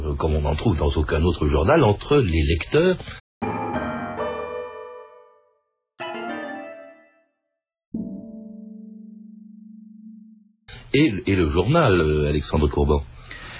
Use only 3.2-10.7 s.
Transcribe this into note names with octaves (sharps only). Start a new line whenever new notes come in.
A1 F2 G#4 A4 D7
G1 D#2 D#5 G6
A4 B4 D5 D#5
F4 E5 G#5 A5 B5
A#3 F4 A4 F5
C#4 D#4 D5 G5
D5
E5
G3 A3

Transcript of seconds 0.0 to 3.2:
comme on n'en trouve dans aucun autre journal, entre les lecteurs